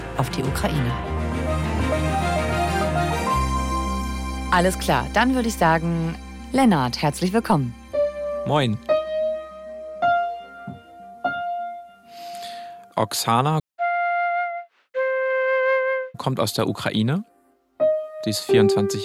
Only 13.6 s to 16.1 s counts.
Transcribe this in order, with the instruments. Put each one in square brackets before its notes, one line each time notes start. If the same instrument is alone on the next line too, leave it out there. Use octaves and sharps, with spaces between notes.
[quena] F5
C5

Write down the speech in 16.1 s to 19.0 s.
kommt aus der Ukraine. Sie ist 24